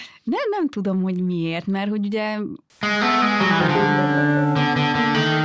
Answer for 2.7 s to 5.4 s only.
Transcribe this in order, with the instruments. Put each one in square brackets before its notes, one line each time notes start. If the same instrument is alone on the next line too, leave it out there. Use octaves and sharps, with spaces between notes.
[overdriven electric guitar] G#3
[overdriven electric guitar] A3 [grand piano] B3
[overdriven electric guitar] G#3
[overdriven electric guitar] F#3 [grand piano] G3
[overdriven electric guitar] E3
[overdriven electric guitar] D#3 [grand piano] F3
[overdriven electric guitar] D3
[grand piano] G#3
G3
C#4
D4
C#4
[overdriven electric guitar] D3 [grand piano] B3
[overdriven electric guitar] D3 [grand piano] B3
[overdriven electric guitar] D3 [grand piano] A#3
[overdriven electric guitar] D#3 [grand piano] A3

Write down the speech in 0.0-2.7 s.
Nem, nem tudom, hogy miért, mert hogy ugye